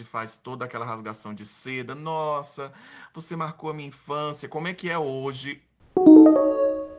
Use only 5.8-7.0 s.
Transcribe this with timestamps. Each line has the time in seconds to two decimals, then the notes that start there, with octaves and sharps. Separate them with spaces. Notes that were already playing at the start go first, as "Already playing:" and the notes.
5.97 F#4
6.06 D#4
6.16 A4
6.26 D#5
6.36 C#5